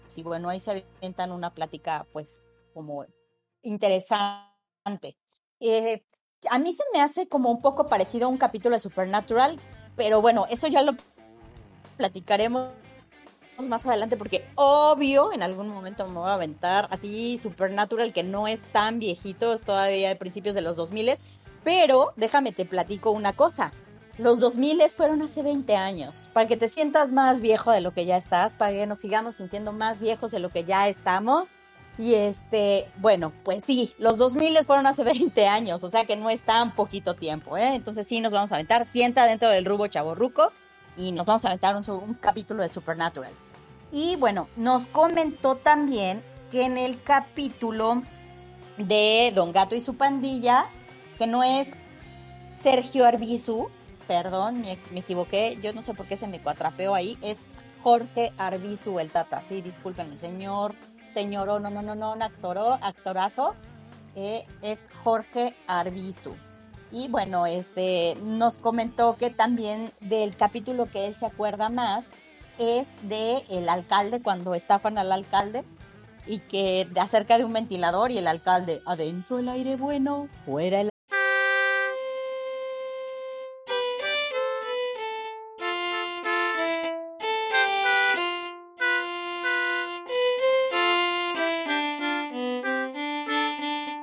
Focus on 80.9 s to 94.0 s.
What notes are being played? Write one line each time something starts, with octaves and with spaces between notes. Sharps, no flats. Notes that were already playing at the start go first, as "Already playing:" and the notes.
G4 C5
G4 B4
G4 D5
A4 C5
B4
A4
F4 A4
A4
F4 A4
E4
A4
G4 C5
B4
F4
F4 B4
B4
B4
C5
F4 A4
E4 G4
D4 G4
D4 F4
B3
C4 G4
D4
D4 A4
D4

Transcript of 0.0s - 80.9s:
Y bueno, ahí se avientan una plática pues como interesante. Eh, a mí se me hace como un poco parecido a un capítulo de Supernatural, pero bueno, eso ya lo platicaremos más adelante porque obvio en algún momento me voy a aventar así Supernatural que no es tan viejito, es todavía de principios de los 2000, pero déjame te platico una cosa. Los 2000 fueron hace 20 años, para que te sientas más viejo de lo que ya estás, para que nos sigamos sintiendo más viejos de lo que ya estamos. Y este, bueno, pues sí, los 2000 fueron hace 20 años, o sea que no es tan poquito tiempo, ¿eh? Entonces sí nos vamos a aventar, sienta dentro del rubo chaborruco y nos vamos a aventar un, un capítulo de Supernatural. Y bueno, nos comentó también que en el capítulo de Don Gato y su pandilla, que no es Sergio Arbizu, perdón, me, equivoqué, yo no sé por qué se me cuatrapeó ahí, es Jorge Arbizu el Tata, sí, discúlpenme, señor, señor, oh, no, no, no, no, un actorazo, eh, es Jorge Arbizu. Y bueno, este, nos comentó que también del capítulo que él se acuerda más es de el alcalde, cuando estafan al alcalde, y que acerca de un ventilador y el alcalde, adentro el aire bueno, fuera el